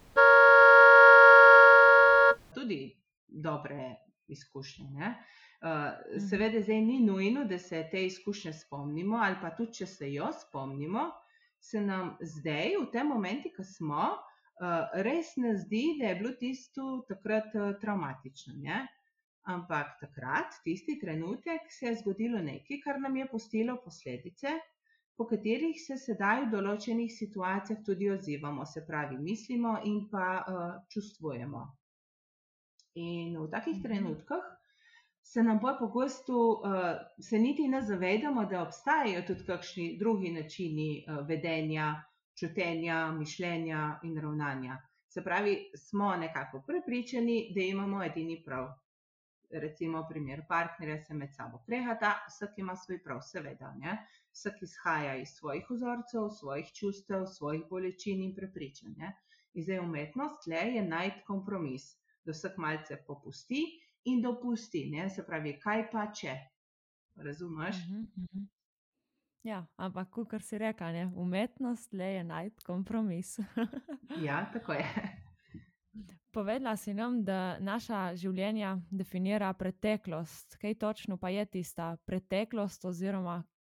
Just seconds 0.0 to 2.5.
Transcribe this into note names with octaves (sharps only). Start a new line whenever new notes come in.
A#4 C#5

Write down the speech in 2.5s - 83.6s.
tudi dobre izkušnje. Ne? Uh, seveda, zdaj ni nujno, da se te izkušnje spomnimo, ali pa tudi, če se jo spomnimo, se nam zdaj, v tem momentu, ko smo, uh, Eh, res ne zdi, da je bilo tisto takrat uh, traumatično. Ne? Ampak takrat, tisti trenutek, se je zgodilo nekaj, kar nam je postilo posledice, po katerih se sedaj v določenih situacijah tudi odzivamo, se pravi, mislimo in pa uh, čustvujemo. In v takih mhm. trenutkih se nam bolj pogosto, uh, se niti ne zavedamo, da obstajajo tudi kakšni drugi načini uh, vedenja, čutenja, mišljenja in ravnanja. Se pravi, smo nekako prepričani, da imamo edini prav. recimo primer partnerja se med sabo krehata, vsak ima svoj prav, seveda, ne? vsak izhaja iz svojih vzorcev, svojih čustev, svojih bolečin in prepričanj. In zdaj umetnost le je najti kompromis, da vsak malce popusti in dopusti, ne? se pravi, kaj pa če. Razumeš? Uh -huh, uh -huh. Ja, ampak, kot si rekel, ne, umetnost le je najti kompromis. ja, tako je. Povedala si nam, da naša življenja definira preteklost. Kaj točno pa je tista preteklost, oziroma